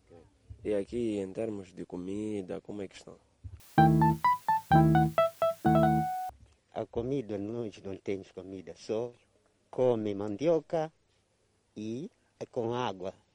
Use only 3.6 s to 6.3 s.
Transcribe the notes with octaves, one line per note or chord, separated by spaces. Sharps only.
D#2 D#3 A3 E4 G5
A5
B5
A5
D#2 D#3 A3 E4 G5
F#5
E5
E5
D#2 D#3 A3 E4 F#5
E5
F#5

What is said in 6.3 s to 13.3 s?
A comida, nós não temos comida, só come mandioca e é com água.